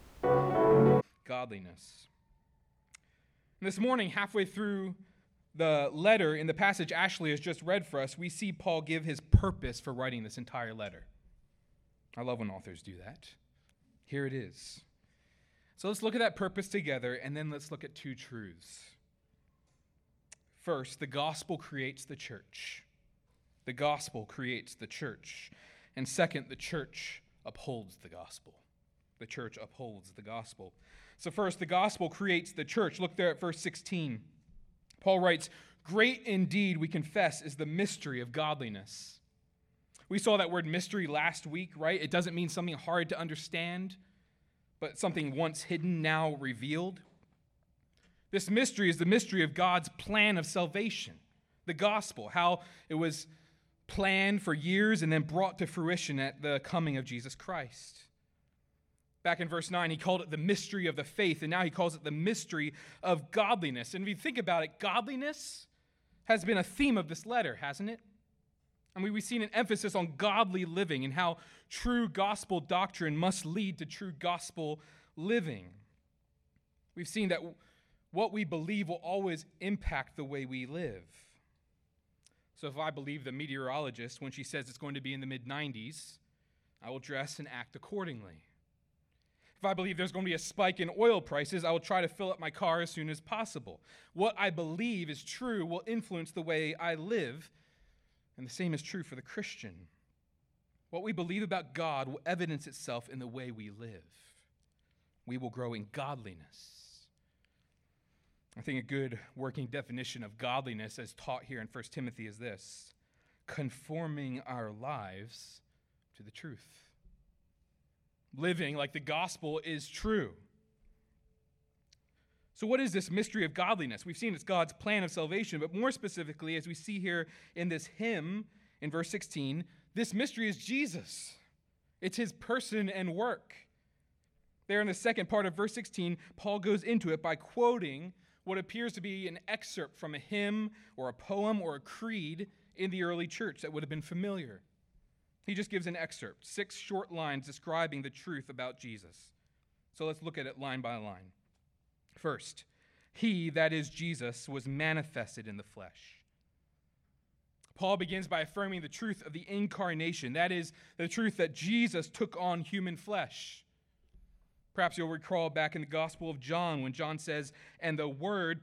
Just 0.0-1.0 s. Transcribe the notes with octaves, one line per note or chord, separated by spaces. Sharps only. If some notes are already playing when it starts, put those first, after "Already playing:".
C#2 F#4 B4
F#4
E4 A4
C#3 F#3 A3
F#4 B4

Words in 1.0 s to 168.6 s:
godliness. And this morning, halfway through the letter in the passage Ashley has just read for us, we see Paul give his purpose for writing this entire letter. I love when authors do that. Here it is. So let's look at that purpose together, and then let's look at two truths. First, the gospel creates the church. The gospel creates the church. And second, the church upholds the gospel. The church upholds the gospel. So, first, the gospel creates the church. Look there at verse 16. Paul writes, Great indeed, we confess, is the mystery of godliness. We saw that word mystery last week, right? It doesn't mean something hard to understand, but something once hidden, now revealed. This mystery is the mystery of God's plan of salvation, the gospel, how it was planned for years and then brought to fruition at the coming of Jesus Christ. Back in verse 9, he called it the mystery of the faith, and now he calls it the mystery of godliness. And if you think about it, godliness has been a theme of this letter, hasn't it? I mean, we've seen an emphasis on godly living and how true gospel doctrine must lead to true gospel living. We've seen that what we believe will always impact the way we live. So if I believe the meteorologist when she says it's going to be in the mid 90s, I will dress and act accordingly. If I believe there's going to be a spike in oil prices, I will try to fill up my car as soon as possible. What I believe is true will influence the way I live, and the same is true for the Christian. What we believe about God will evidence itself in the way we live. We will grow in godliness. I think a good working definition of godliness, as taught here in 1 Timothy, is this conforming our lives to the truth living like the gospel is true. So, what is this mystery of godliness? We've seen it's God's plan of salvation, but more specifically, as we see here in this hymn in verse 16, this mystery is Jesus. It's his person and work. There in the second part of verse 16, Paul goes into it by quoting what appears to be an excerpt from a hymn or a poem or a creed in the early church that would have been familiar. He just gives an excerpt, six short lines describing the truth about Jesus. So let's look at it line by line. First, he, that is Jesus, was manifested in the flesh. Paul begins by affirming the truth of the incarnation, that is, the truth that Jesus took on human flesh. Perhaps you'll recall back in the Gospel of John when John says, And the Word,